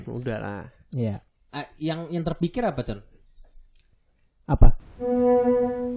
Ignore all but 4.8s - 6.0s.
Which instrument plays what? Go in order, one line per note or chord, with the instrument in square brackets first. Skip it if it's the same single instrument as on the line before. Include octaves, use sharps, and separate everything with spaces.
[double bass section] B3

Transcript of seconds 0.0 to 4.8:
udah lah Iya. Yang yang terpikir apa Con? Apa?